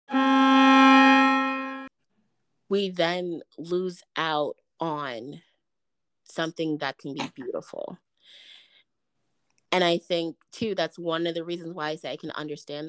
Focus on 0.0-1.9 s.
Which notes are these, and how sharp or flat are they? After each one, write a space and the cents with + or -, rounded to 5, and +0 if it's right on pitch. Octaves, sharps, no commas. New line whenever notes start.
C4 +25 G#5 +0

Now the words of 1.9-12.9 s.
We then lose out on something that can be beautiful. and I think too that's one of the reasons why I say I can understand